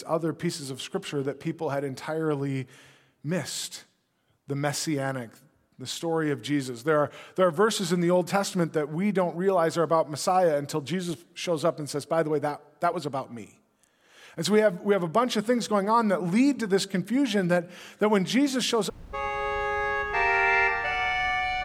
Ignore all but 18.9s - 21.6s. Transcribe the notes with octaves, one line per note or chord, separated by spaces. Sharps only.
G#4 C#5
G4 A#4 F5 A5
D5 F#5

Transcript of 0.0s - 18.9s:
other pieces of scripture that people had entirely missed the messianic, the story of Jesus. There are, there are verses in the Old Testament that we don't realize are about Messiah until Jesus shows up and says, by the way, that, that was about me. And so we have, we have a bunch of things going on that lead to this confusion that, that when Jesus shows